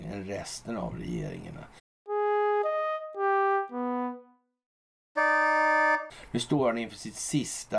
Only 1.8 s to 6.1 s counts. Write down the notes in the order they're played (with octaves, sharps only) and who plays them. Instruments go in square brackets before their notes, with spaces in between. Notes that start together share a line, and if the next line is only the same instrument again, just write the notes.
[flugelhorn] G#4
D#5
G4
B3
[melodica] D#4 D5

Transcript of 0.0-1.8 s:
än resten av regeringarna.